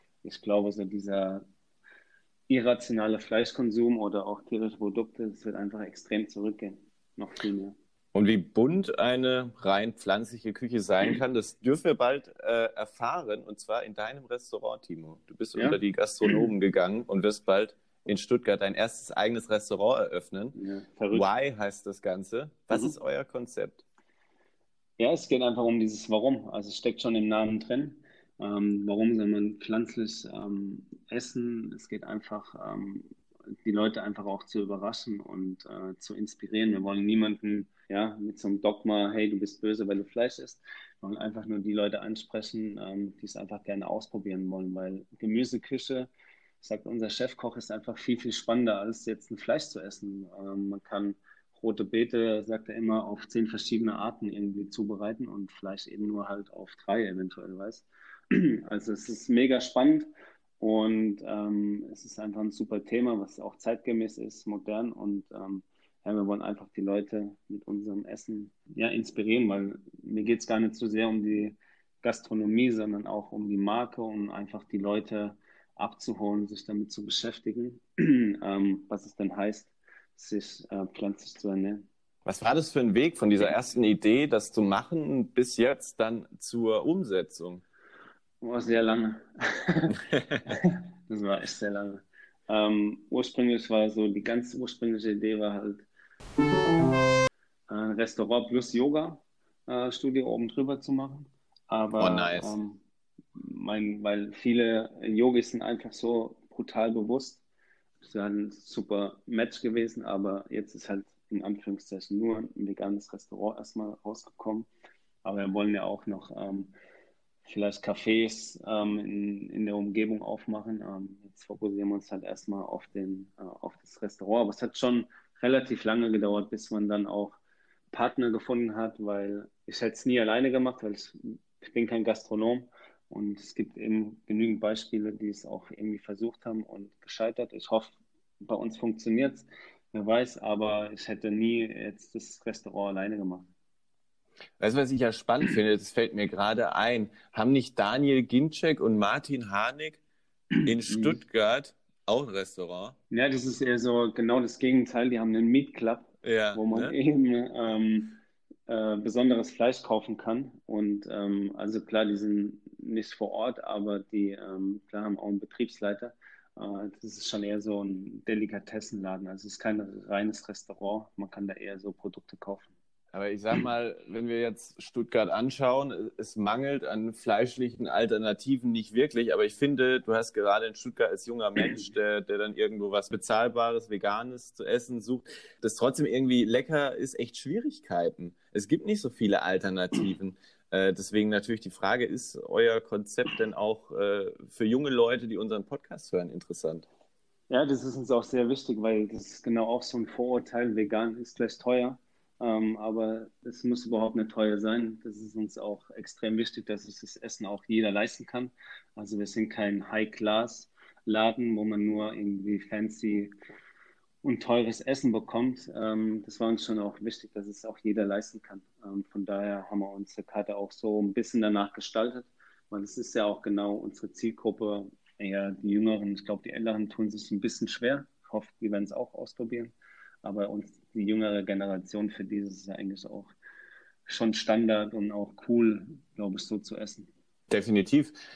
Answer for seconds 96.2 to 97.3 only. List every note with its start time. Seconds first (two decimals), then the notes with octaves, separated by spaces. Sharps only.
96.38 D3 A4
96.52 F#3
96.65 E3
96.79 C3
96.92 C5